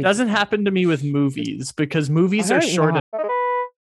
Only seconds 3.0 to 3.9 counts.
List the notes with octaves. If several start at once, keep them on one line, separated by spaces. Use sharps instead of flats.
A3
D#4
G#3
B4